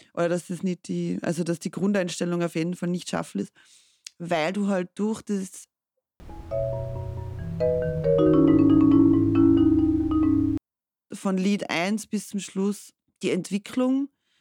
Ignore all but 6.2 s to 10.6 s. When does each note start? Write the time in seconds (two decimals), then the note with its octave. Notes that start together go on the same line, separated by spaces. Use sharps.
6.30 E2
6.51 B2 C#5 E5
6.73 F#2
6.95 F#2
7.17 F#2
7.39 E3
7.60 E2 B4 D#5
7.82 D#3
8.04 D#3 A#4 C#5
8.18 D#4 F#4
8.26 D#3
8.34 C#4 E4
8.48 G#2 D#4
8.59 C#4
8.69 E3 D#4
8.81 C#4
8.92 G#2 C#4 E4
9.13 G#2
9.35 D#2 C#4 E4
9.57 D#2 D#4
9.79 D#2 D#4
10.01 D#2
10.11 D#4
10.23 G#2 C#4